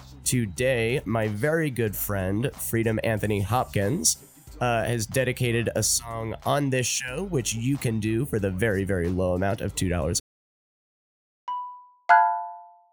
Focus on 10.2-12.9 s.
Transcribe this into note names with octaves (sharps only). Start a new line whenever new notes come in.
B5
F5 A5 B5 F6 F#6 G#6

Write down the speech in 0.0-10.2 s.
today. My very good friend, Freedom Anthony Hopkins, uh, has dedicated a song on this show, which you can do for the very, very low amount of $2